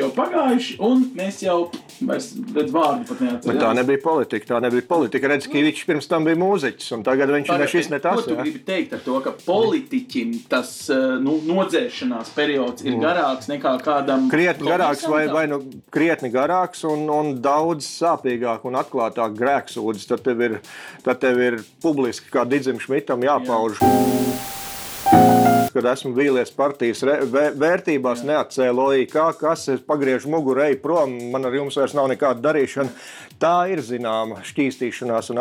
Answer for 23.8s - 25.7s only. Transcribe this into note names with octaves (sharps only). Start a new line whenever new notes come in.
B2 G#3 C4 G5
G5
A#2 F3 G#3 C4 F#5
F#5
F5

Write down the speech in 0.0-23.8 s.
jau pagājuši, un mēs jau redz vārdu pat neatceram. Bet tā nebija politika. Tā nebija politika. Redz, ka viņš pirms tam bija mūziķis, un tagad viņš ir šis ne tas. Ko tu gribi teikt ar to, ka politiķim tas eh, nu, nodzēšanās periods ir mm. garāks nekā kādam? Krietni garāks vai, vai nu krietni garāks un, un daudz sāpīgāk un atklātāk grēksūdzes. Tad tev ir, tad tev ir publiski, kā Digim Šmitam, jāpauž,